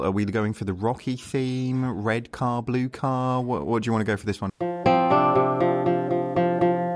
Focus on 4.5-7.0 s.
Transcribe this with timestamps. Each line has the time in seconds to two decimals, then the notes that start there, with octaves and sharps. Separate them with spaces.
4.60 F3
4.86 F3 C4
5.10 C3 D4
5.35 C3
5.60 F3
5.86 F3
6.11 F3
6.36 F3
6.61 F3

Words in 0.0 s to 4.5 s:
Are we going for the Rocky theme? Red car, blue car? What, what do you want to go for this one?